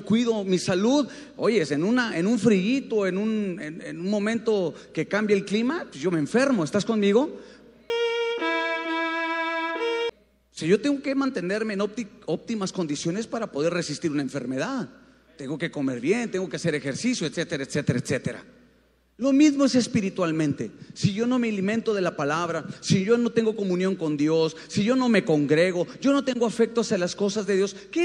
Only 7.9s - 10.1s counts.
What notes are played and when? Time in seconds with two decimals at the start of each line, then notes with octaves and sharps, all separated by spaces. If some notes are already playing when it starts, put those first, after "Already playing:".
Already playing: A#4
8.40 E4
8.87 E4
9.78 A#4